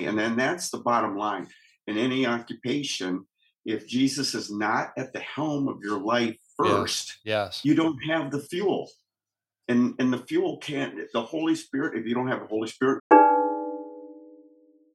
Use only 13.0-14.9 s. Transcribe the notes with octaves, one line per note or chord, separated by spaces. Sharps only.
D4 D#4 G#4 B4 D5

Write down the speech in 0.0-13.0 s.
And then that's the bottom line. In any occupation, if Jesus is not at the helm of your life first, yes. yes. you don't have the fuel and and the fuel can't the holy spirit if you don't have the holy spirit